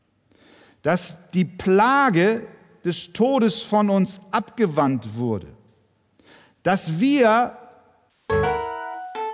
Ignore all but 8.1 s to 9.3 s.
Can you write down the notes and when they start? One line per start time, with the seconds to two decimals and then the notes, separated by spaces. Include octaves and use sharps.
8.30 D2 G2 A4 C#5
8.43 E4 A#4 F#5 F#6
9.15 A4